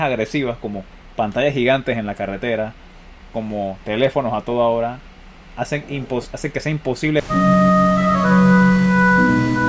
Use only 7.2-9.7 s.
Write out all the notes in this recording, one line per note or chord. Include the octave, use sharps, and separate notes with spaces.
C#3 F#3 C#4 D#5
E5
D#5
C#5
D#2 C#3 F#3 B4
C#2 B2 G#3 B3 D#4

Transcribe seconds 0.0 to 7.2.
agresivas como pantallas gigantes en la carretera, como teléfonos a toda hora, hacen, hacen que sea imposible